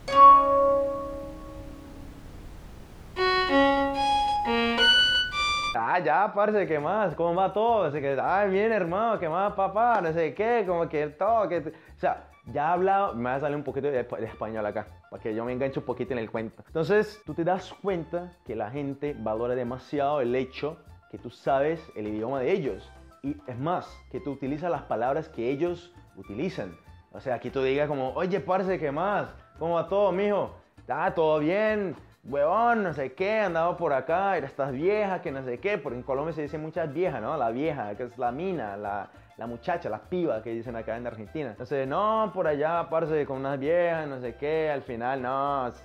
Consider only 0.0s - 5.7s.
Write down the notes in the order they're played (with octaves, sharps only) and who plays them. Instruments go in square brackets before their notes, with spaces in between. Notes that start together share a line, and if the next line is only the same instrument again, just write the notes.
[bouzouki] C#4 D#4 C#5
[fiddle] F#4
C#4
G#5
A#3
F#6
D6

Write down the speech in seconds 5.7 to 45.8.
Ah, ya, parce, ¿qué más? ¿Cómo va todo? Así que, ah, bien, hermano, ¿qué más, papá? No sé qué, como que todo. Que... O sea, ya he hablado, me va a salir un poquito de, español acá, para que yo me enganche un poquito en el cuento. Entonces, tú te das cuenta que la gente valora demasiado el hecho que tú sabes el idioma de ellos. Y es más, que tú utilizas las palabras que ellos utilizan. O sea, aquí tú digas como, oye, parce, ¿qué más? ¿Cómo va todo, mijo? ¿Está todo bien? Huevón, no sé qué, andaba por acá, y estás vieja, que no sé qué, porque en Colombia se dice muchas viejas, ¿no? La vieja, que es la mina, la, la muchacha, la piba que dicen acá en Argentina. Entonces, no, por allá, parce, con unas viejas, no sé qué, al final, no, es